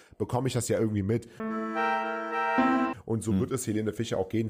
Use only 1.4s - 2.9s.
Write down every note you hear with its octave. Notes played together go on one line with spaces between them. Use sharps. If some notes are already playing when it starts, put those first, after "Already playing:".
Already playing: A3
E4
A#4 E5 G5
E4
A#4 E5 G5
C4 E4